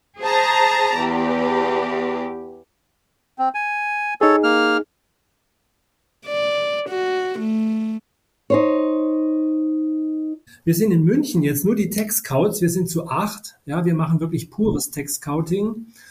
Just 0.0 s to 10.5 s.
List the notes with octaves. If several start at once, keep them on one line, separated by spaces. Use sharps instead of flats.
G#4 C5 A5 A#5
E2 G4
C4
G#5
D#4 G#4 A4 C#5
A#3 F6
D5
F#4
A3
D#4 C5 C#5